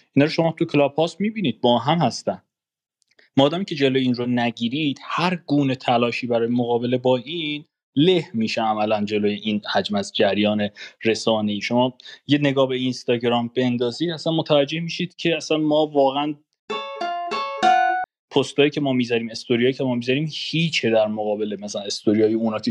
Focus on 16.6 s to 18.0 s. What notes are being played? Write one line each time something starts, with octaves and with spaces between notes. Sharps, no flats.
A4 C#5
F4
A4 C#5
F4 F#5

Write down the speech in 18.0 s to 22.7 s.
پستایی که ما می‌ذاریم استوریایی که ما می‌ذاریم هیچه در مقابل مثلا استوریای اونا که